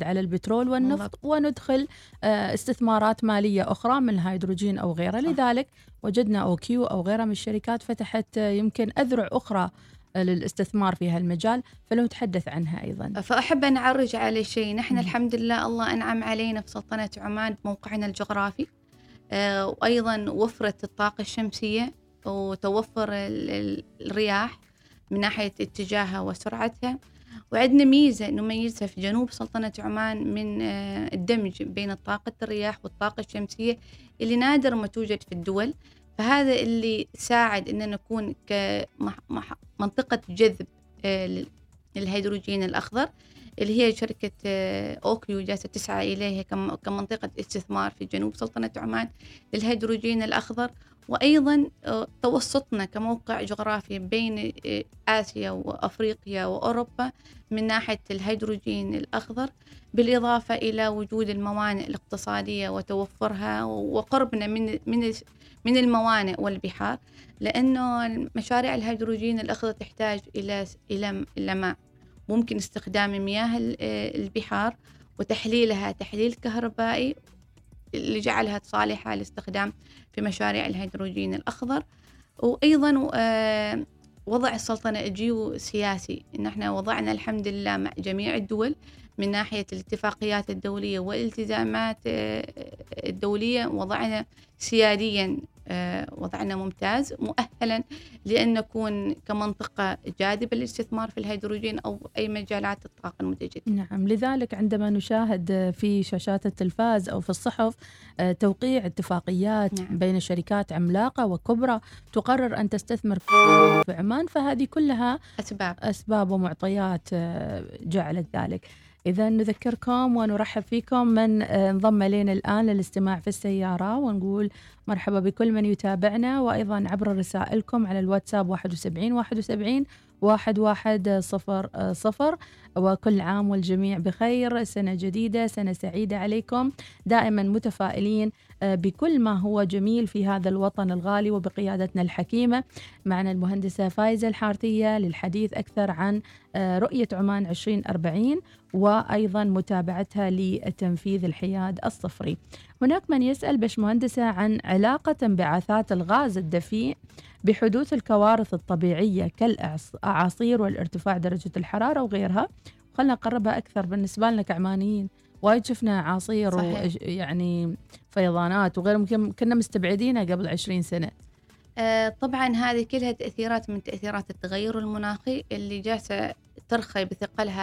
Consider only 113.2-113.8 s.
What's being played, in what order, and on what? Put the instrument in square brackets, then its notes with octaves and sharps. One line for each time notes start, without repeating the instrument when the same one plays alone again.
[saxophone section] G#3 [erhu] D6
[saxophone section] D#3
D#3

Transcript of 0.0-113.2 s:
على البترول والنفط وندخل آه، استثمارات مالية أخرى من الهيدروجين أو غيره. لذلك وجدنا OQ أو غيرها من الشركات فتحت آه، يمكن أذرع أخرى للاستثمار في هالمجال فلو تحدث عنها أيضا. فأحب أن أعرج على شيء. نحن الحمد لله الله أنعم علينا في سلطنة عمان بموقعنا الجغرافي. آه، وأيضا وفرت الطاقة الشمسية وتوفر الرياح من ناحية اتجاهها وسرعتها. وعندنا ميزة نميزها في جنوب سلطنة عمان من آه، الدمج بين الطاقة الرياح والطاقة الشمسية اللي نادر ما توجد في الدول. فهذا اللي ساعد أن نكون كمنطقة جذب آه، للهيدروجين الأخضر. اللي هي شركة آه، OQ جالسة تسعى إليها كمنطقة استثمار في جنوب سلطنة عمان للهيدروجين الأخضر. وأيضا آه، توسطنا كموقع جغرافي بين آه، آسيا وأفريقيا وأوروبا من ناحية الهيدروجين الأخضر بالإضافة إلى وجود الموانئ الاقتصادية وتوفرها وقربنا من من من الموانئ والبحار لأنه مشاريع الهيدروجين الأخضر تحتاج إلى إلى إلى ماء. ممكن استخدام مياه البحار وتحليلها تحليل كهربائي اللي جعلها صالحة للاستخدام في مشاريع الهيدروجين الأخضر. وأيضا آه، وضع السلطنة الجيو سياسي إن إحنا وضعنا الحمد لله مع جميع الدول من ناحية الاتفاقيات الدولية والالتزامات آه، الدولية وضعنا سياديا آه، وضعنا ممتاز مؤهلا لأن نكون كمنطقة جاذبة للاستثمار في الهيدروجين أو أي مجالات الطاقة المتجددة نعم لذلك عندما نشاهد في شاشات التلفاز أو في الصحف آه، توقيع اتفاقيات نعم. بين شركات عملاقة وكبرى تقرر أن تستثمر